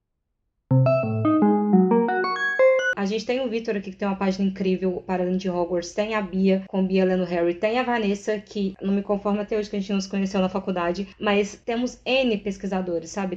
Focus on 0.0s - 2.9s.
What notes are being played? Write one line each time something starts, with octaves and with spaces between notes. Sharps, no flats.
C3
E5
A2
D#4
G#3
F#3
A#3
F#4
C#6
G#6
C5
F#6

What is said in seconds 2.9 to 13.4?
A gente tem o Vitor aqui, que tem uma página incrível para além de Hogwarts, tem a Bia, com Bia lendo Harry, tem a Vanessa, que não me conforma até hoje que a gente não se conheceu na faculdade, mas temos N pesquisadores, sabe?